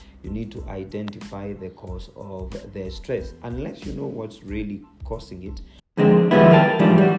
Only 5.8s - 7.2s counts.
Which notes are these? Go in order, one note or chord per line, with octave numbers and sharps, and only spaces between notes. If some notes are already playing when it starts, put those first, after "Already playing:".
F2 D3 G#3 C4
D#3 F3 G3 G#3 B3 E4
A#4 F5 G5 A5
G#2 E3 F3 G3 D4
G3 F#4